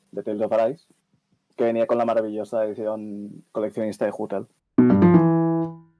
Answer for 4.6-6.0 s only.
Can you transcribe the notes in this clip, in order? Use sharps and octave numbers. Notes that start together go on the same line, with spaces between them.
B2
G2
F3
E3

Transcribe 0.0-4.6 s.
de Tales of Arise, que venía con la maravillosa edición coleccionista de Hutel.